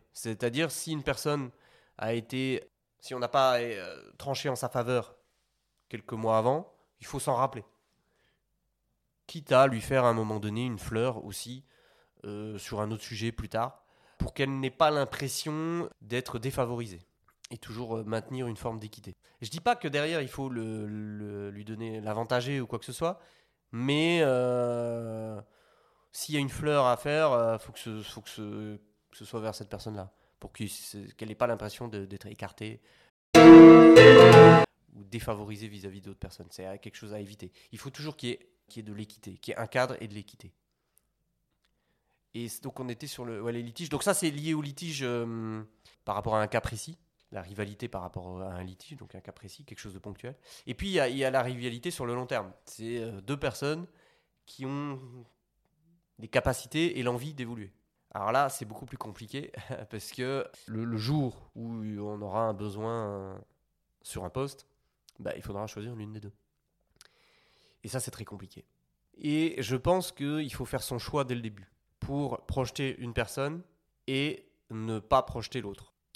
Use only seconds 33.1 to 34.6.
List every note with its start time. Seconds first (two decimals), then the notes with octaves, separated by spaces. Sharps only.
33.35 E3 A#3 E4
33.96 C4 A4 B4
34.18 F3 A#3
34.32 E3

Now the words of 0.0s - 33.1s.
C'est-à-dire, si une personne a été. Si on n'a pas euh, tranché en sa faveur quelques mois avant, il faut s'en rappeler. Quitte à lui faire à un moment donné une fleur aussi euh, sur un autre sujet plus tard, pour qu'elle n'ait pas l'impression d'être défavorisée et toujours maintenir une forme d'équité. Je dis pas que derrière il faut le, lui donner l'avantager ou quoi que ce soit, mais s'il y a une fleur à faire, il faut que ce, faut que ce, soit vers cette personne-là, pour qu'elle n'ait pas l'impression d'être écartée